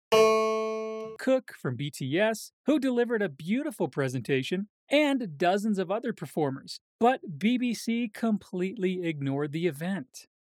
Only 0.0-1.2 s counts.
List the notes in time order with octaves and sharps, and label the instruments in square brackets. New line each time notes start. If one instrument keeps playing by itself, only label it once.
[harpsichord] A3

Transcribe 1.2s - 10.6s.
Cook from BTS, who delivered a beautiful presentation, and dozens of other performers. But BBC completely ignored the event.